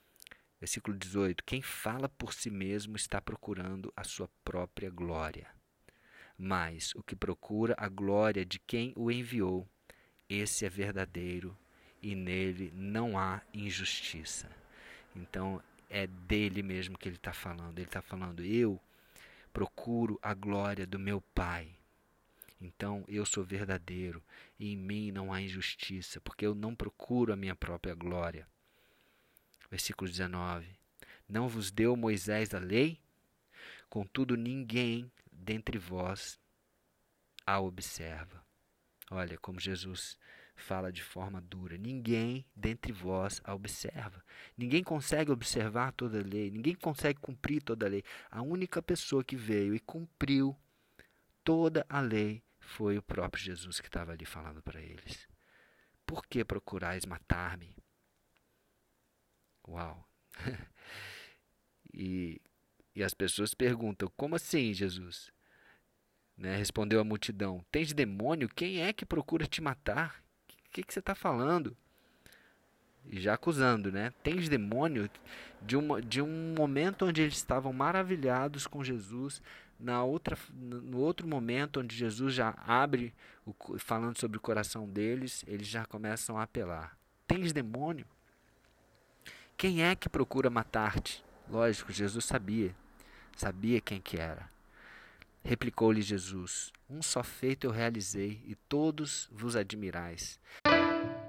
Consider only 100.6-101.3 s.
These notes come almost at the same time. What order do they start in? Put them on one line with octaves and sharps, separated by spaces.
D4 B4 E4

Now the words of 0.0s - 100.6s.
Versículo 18: Quem fala por si mesmo está procurando a sua própria glória. Mas o que procura a glória de quem o enviou, esse é verdadeiro e nele não há injustiça. Então é dele mesmo que ele está falando. Ele está falando: eu procuro a glória do meu Pai. Então eu sou verdadeiro e em mim não há injustiça, porque eu não procuro a minha própria glória. Versículo 19: Não vos deu Moisés a lei? Contudo, ninguém dentre vós a observa. Olha como Jesus fala de forma dura. Ninguém dentre vós a observa. Ninguém consegue observar toda a lei, ninguém consegue cumprir toda a lei. A única pessoa que veio e cumpriu toda a lei foi o próprio Jesus que estava ali falando para eles. Por que procurais matar-me? Uau! e, e as pessoas perguntam: como assim, Jesus? Né? Respondeu a multidão: Tens demônio? Quem é que procura te matar? O que, que, você está falando? Já acusando, né? Tens demônio de, uma, de um momento onde eles estavam maravilhados com Jesus, na outra, no outro momento onde Jesus já abre, o, falando sobre o coração deles, eles já começam a apelar. Tens demônio? Quem é que procura matar-te? Lógico, Jesus sabia. Sabia quem que era. Replicou-lhe Jesus: Um só feito eu realizei, e todos vos admirais,